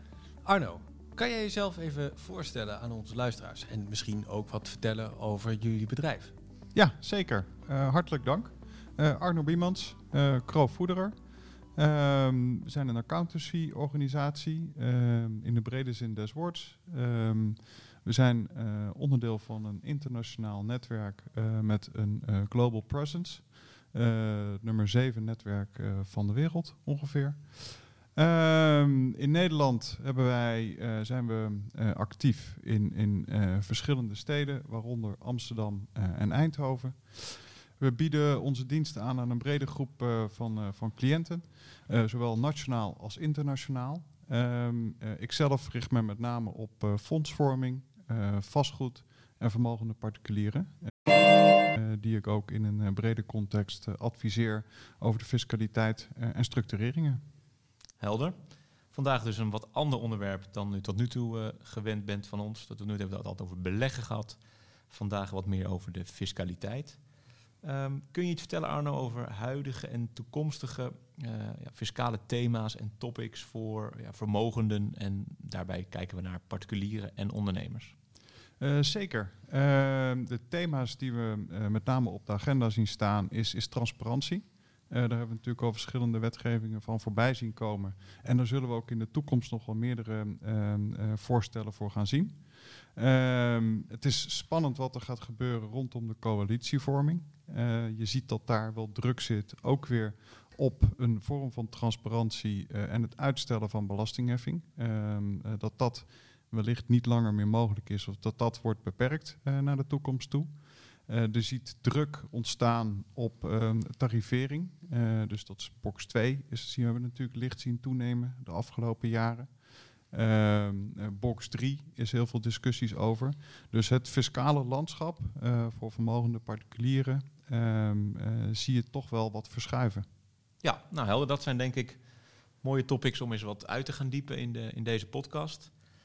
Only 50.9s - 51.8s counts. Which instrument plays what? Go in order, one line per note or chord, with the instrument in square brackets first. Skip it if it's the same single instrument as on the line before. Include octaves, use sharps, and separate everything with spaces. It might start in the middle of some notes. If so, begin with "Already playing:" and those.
[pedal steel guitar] D#3 G3 C5 [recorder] D5 [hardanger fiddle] F5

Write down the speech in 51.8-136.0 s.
die ik ook in een brede context adviseer over de fiscaliteit en structureringen. Helder. Vandaag dus een wat ander onderwerp dan u tot nu toe uh, gewend bent van ons. Tot nu toe hebben we het altijd over beleggen gehad. Vandaag wat meer over de fiscaliteit. Um, kun je iets vertellen, Arno, over huidige en toekomstige uh, ja, fiscale thema's en topics voor ja, vermogenden? En daarbij kijken we naar particulieren en ondernemers. Uh, zeker. de thema's die we met name op de agenda zien staan is, is transparantie. Uh, daar hebben we natuurlijk al verschillende wetgevingen van voorbij zien komen. En daar zullen we ook in de toekomst nog wel meerdere uh, uh, voorstellen voor gaan zien. Ehm, het is spannend wat er gaat gebeuren rondom de coalitievorming. je ziet dat daar wel druk zit, ook weer op een vorm van transparantie en het uitstellen van belastingheffing. Ehm, dat dat wellicht niet langer meer mogelijk is of dat dat wordt beperkt naar de toekomst toe. Uh, er ziet druk ontstaan op uh, tarivering. Uh, dus dat is box 2. Is, zien we natuurlijk licht zien toenemen de afgelopen jaren. Ehm, box 3 is heel veel discussies over. Dus het fiscale landschap voor vermogende particulieren ehm, zie je toch wel wat verschuiven. Ja, nou helder. Dat zijn denk ik mooie topics om eens wat uit te gaan diepen in, de, in deze podcast.